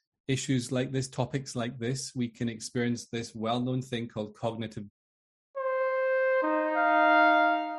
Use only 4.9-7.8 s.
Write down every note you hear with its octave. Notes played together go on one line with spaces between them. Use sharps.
C5
D#4
F5